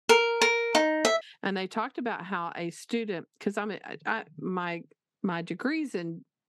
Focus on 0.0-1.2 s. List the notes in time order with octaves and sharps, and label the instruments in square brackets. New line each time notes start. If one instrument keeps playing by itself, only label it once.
[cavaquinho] A#4
A#4
D#4
E5